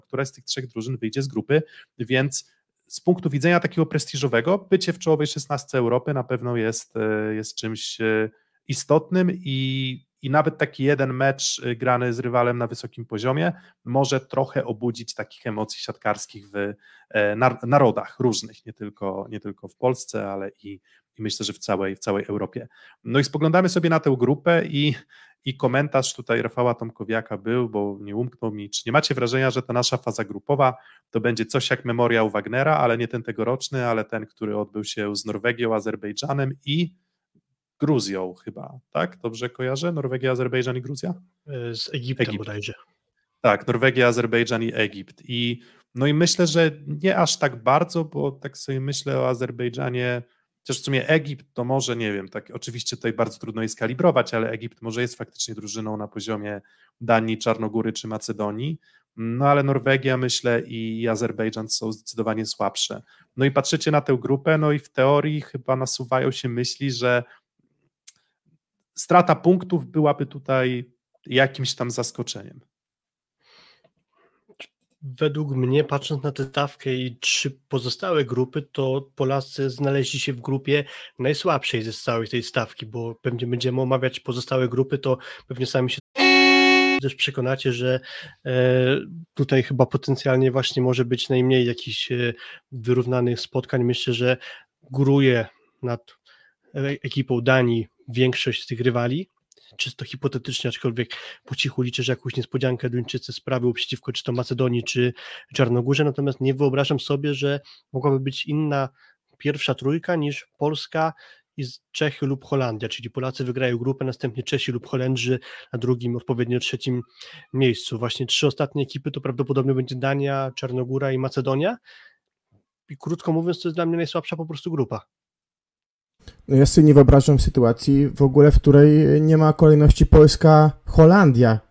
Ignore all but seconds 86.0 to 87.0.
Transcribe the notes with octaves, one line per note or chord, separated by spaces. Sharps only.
C#4 F#4